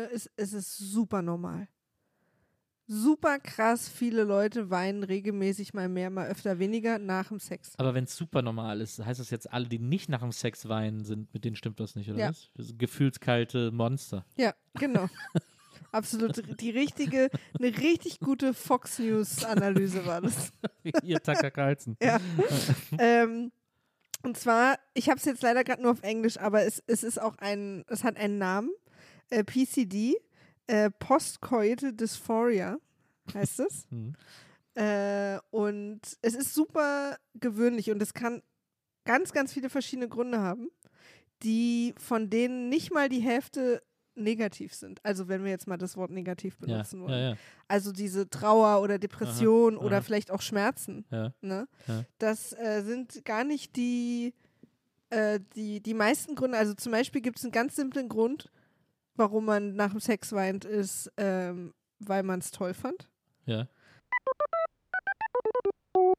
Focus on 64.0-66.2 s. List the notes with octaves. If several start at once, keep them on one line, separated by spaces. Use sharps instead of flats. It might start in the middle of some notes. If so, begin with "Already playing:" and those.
B5
C5
D5
E5
F#5
G5
A5
B4
A4
B4
G4
F#4